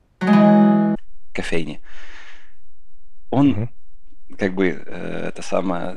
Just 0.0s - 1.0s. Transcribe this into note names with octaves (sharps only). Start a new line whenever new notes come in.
F#3
G#3
E3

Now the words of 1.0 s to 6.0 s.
кофейне он угу. как бы э, это самое...